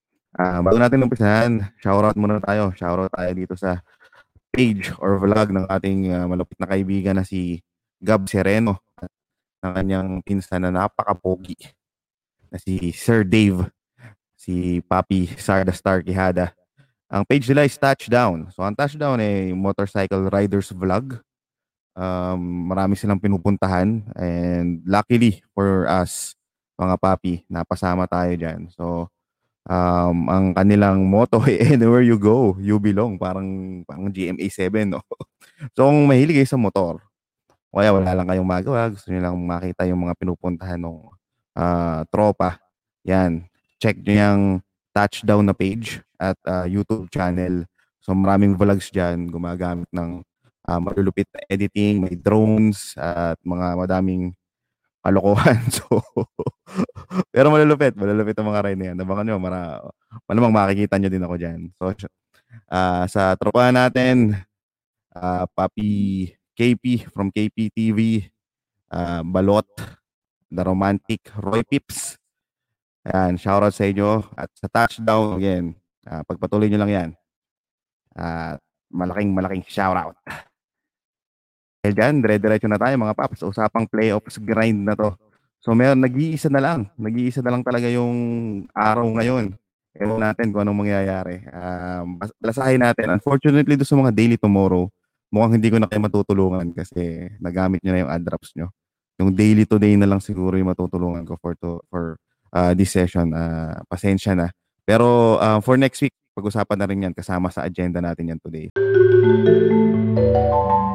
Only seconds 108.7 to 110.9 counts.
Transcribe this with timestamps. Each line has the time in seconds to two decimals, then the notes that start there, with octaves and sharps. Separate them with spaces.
108.76 A2 G4
108.95 F#4
109.00 A2
109.12 F#4
109.23 A3 F#4
109.29 G4
109.46 E3 F#4 A4
109.70 A3
109.94 A2
110.16 E2 B4 D5
110.35 D5 F#5
110.41 E2
110.52 A5 C6
110.64 G3
110.70 A5 C6